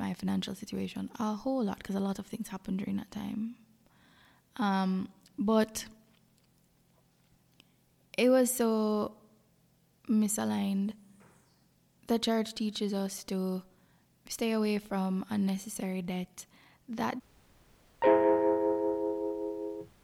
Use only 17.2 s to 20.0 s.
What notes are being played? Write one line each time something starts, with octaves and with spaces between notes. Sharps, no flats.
E4 G#4 C5 A#5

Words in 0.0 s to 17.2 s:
my financial situation a whole lot because a lot of things happened during that time. Um, but it was so misaligned. The church teaches us to stay away from unnecessary debt. That